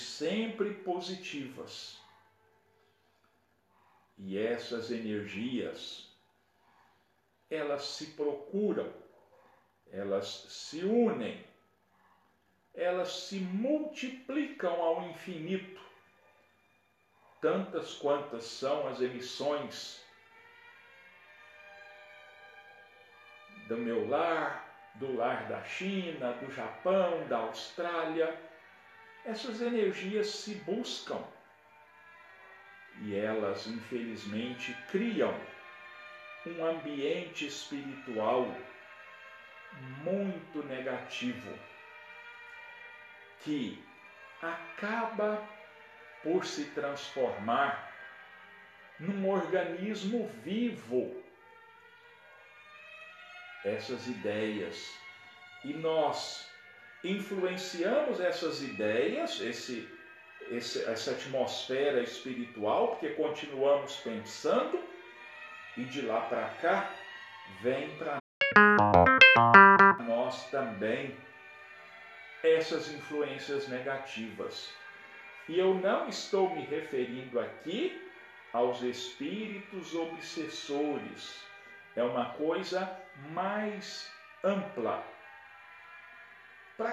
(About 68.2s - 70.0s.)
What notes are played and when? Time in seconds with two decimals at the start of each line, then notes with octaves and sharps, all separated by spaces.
68.41 C#5
68.56 G#3
68.79 G#2
68.94 F2
69.06 C4
69.21 C5
69.36 A#2
69.54 G3
69.79 G3